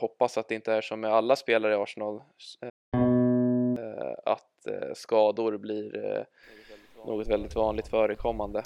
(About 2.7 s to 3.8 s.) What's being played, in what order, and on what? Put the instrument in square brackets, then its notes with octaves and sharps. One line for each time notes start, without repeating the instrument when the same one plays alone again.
[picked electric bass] B2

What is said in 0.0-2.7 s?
hoppas att det inte är som med alla spelare i Arsenal